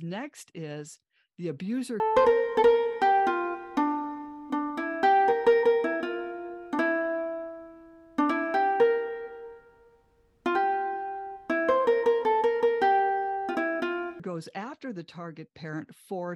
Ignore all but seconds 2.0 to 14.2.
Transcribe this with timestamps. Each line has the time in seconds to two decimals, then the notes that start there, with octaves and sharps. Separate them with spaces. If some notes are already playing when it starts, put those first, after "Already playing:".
Already playing: A4
2.16 C5
2.26 A#4
2.57 A4
2.64 A#4
3.02 G4
3.27 F4
3.77 D4
4.52 D4
4.77 E4
5.03 G4
5.28 A#4
5.46 A#4
5.65 A#4
5.84 E4
6.03 F4
6.73 D4
6.79 E4
8.18 D4
8.29 E4
8.54 G4
8.80 A#4
10.46 F4
10.55 G4
11.50 E4
11.68 C5
11.87 A#4
12.06 A#4
12.25 A4
12.44 A#4
12.63 A#4
12.82 G4
13.49 F4
13.57 E4
13.82 F4